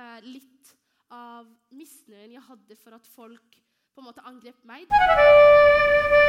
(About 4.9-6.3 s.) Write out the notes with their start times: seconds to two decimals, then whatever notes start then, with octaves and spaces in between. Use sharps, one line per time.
4.91 G#5
5.00 F#5
5.08 E5
5.16 D5
6.10 D5